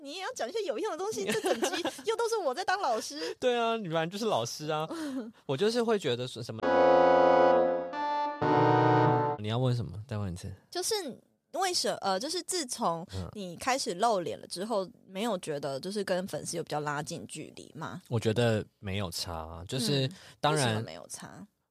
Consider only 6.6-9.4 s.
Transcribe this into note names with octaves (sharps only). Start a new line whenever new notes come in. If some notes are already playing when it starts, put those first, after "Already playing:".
F2 B3 C#4
D4
B2 D3 D#3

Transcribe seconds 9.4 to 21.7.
你要问什么？再问一次。就是为什么？呃，就是自从你开始露脸了之后，没有觉得就是跟粉丝有比较拉近距离吗？我觉得没有差，就是、嗯、当然没有差。